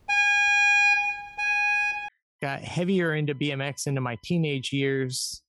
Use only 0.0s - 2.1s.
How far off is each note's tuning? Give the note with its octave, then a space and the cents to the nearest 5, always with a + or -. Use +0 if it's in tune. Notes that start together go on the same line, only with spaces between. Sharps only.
G#5 -25
G#5 -10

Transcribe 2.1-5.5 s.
got heavier into BMX into my teenage years.